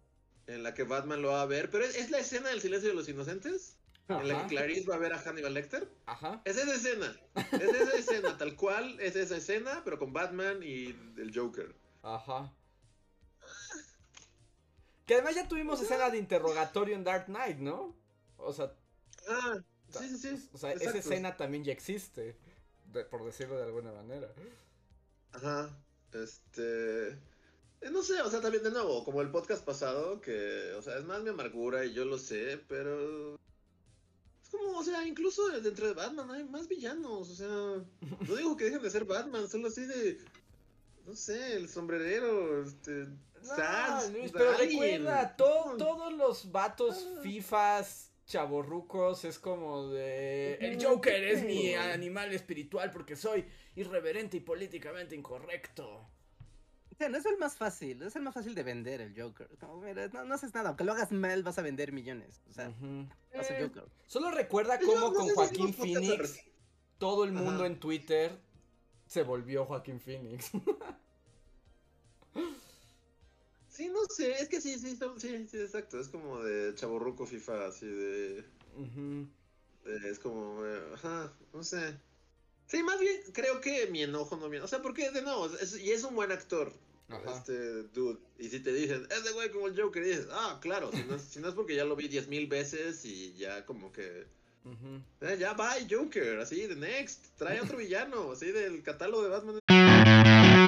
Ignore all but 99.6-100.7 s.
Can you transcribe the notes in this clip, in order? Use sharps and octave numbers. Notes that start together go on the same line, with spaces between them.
F#3
A2
A2
A2
F#3